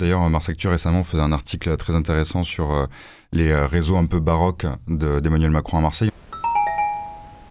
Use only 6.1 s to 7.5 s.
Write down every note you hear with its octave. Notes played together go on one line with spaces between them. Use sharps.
E6
A#5
G#5
E5
G#5